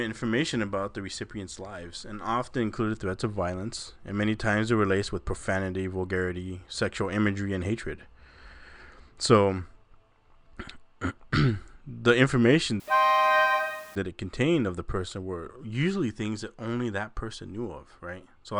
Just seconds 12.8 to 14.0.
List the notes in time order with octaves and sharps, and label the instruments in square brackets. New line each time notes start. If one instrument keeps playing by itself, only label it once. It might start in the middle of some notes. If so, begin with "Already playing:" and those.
[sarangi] D#5 [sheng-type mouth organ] G5 [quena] C6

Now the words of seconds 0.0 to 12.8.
information about the recipients' lives, and often included threats of violence. And many times they were laced with profanity, vulgarity, sexual imagery, and hatred. So, the information